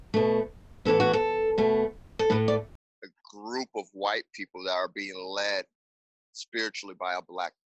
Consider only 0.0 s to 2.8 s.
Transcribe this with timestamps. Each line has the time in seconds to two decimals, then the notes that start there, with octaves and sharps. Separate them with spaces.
0.14 B2 A3
0.85 A2 E3 B3 A4
1.00 F#4
1.13 A4
1.58 B2 A3
2.19 A4
2.30 A2 A3 B4
2.48 D5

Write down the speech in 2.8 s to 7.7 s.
a group of white people that are being led spiritually by a black